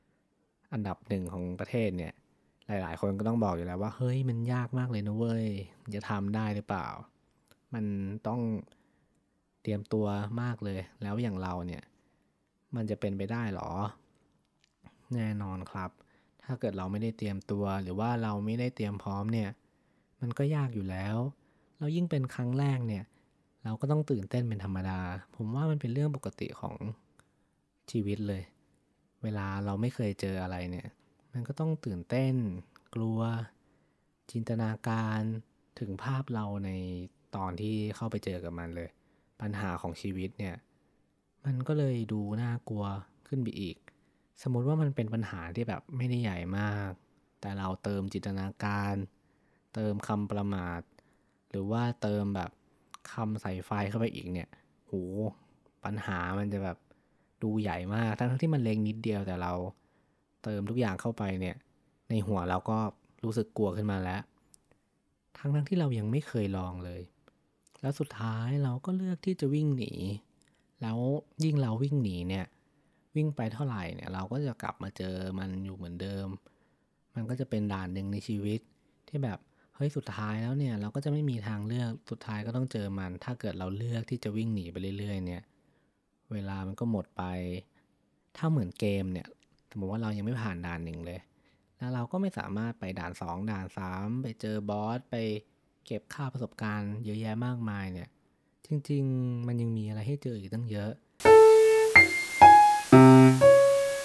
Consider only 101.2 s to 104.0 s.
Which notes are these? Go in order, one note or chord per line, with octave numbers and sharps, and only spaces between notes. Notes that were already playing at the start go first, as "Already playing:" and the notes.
A4
C7
G#5
C3
C#5